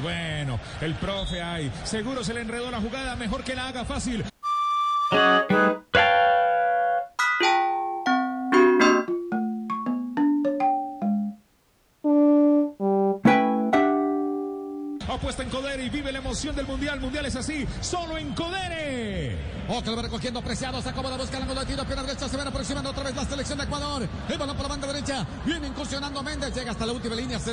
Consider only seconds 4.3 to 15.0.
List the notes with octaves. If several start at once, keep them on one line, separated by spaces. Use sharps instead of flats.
D6
F#3 C#4 G#4 C#5 D#5 F#5
G3 A3 D#4 G#4 B4 F#6
B4 C#5 F5 G5 A5
B5 D#6 F6 F#6 B6
F4 G#4 G5 A5
C4 F#5
C4 D4 F#4 G4 B5
A#3 B3 D4 D#5 C6
F4
A3
C#6
B3
D4
C#5
G5
G#3
D4
G3
A3 C#4 E4 B4 G5 G#5
D4 G4 E5 F#5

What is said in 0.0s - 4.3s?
Bueno, el profe ahí, seguro se le enredó la jugada, mejor que la haga fácil.